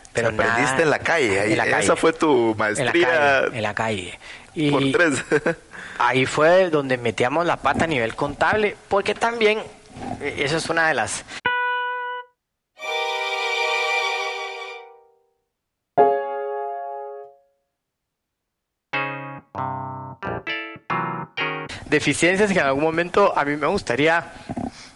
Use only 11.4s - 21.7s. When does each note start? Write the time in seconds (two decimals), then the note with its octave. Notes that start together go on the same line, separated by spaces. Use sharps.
11.46 B4
12.80 G4 A#4 B4 D#5 F#5 D6
15.98 G#4 C#5 F5
18.93 C#3 C#4 D#4 G#4 C5
19.55 G2 C3
20.23 A#1 F2 G3
20.47 E4 A4 D5 F5
20.90 C3 E3 F#3 A#3 F4
21.37 D#3 C#4 F#4 G#4 A#4 G5